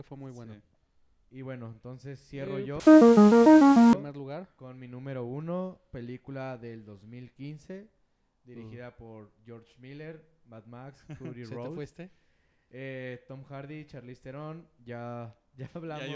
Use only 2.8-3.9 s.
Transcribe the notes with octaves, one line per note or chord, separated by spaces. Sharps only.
D#4
A#3
G#3
A#3
D#4
C#4
A#3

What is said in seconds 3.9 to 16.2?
primer lugar, con mi número uno, película del 2015, dirigida Uh. por George Miller, Mad Max, Fury ¿se te Road. fuiste? Eh, Tom Hardy, Charlize Theron, ya, ya Ya hablamos. hay